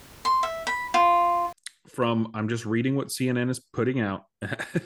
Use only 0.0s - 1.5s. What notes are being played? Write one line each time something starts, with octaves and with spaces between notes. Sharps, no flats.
C6
E5
B5
F4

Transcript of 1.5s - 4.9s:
from I'm just reading what CNN is putting out.